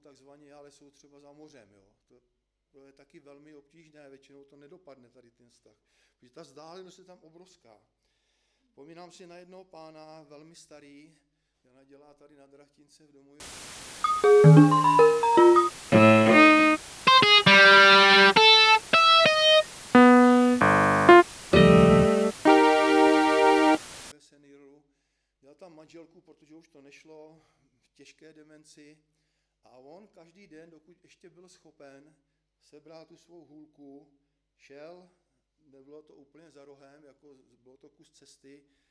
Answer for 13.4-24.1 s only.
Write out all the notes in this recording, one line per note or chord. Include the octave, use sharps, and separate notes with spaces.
D#6
G#4
D#3
D4
C6
B5
A#4
A#5
F4
D#6
A2
D#4
C5
G#4
G3
A4
E5
D#5
B3
G1
F4
D#1 C#2 F3 G3 A3 D#5
D#4 G4 A#4